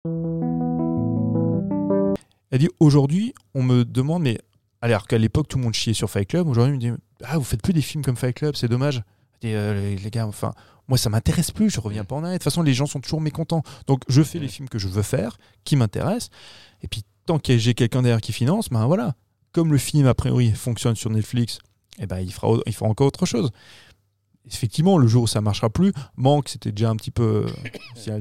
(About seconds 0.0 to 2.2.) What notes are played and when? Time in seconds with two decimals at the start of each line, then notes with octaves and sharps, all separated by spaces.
0.05 E3
0.24 E3
0.42 B3
0.61 B3
0.79 E4
0.97 A2
1.16 A2
1.35 E3
1.53 G3
1.71 D4
1.90 G3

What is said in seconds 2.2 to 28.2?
Il a dit aujourd'hui on me demande mais alors qu'à l'époque tout le monde chiait sur Fight Club aujourd'hui il me dit ah vous faites plus des films comme Fight Club c'est dommage. Dis, Euh, les, gars enfin moi ça m'intéresse plus je reviens pas en arrière. De toute façon les gens sont toujours mécontents. Donc je fais les films que je veux faire qui m'intéressent. Et puis tant que j'ai quelqu'un derrière qui finance ben voilà. Comme le film a priori fonctionne sur Netflix eh ben il fera il fera encore autre chose effectivement le jour où ça marchera plus manque c'était déjà un petit peu euh, signal